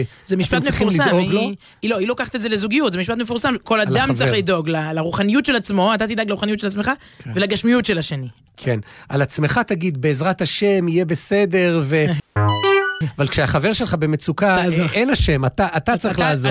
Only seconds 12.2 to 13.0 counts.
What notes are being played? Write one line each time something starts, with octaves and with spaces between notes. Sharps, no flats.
G#2
B5
G4
F#6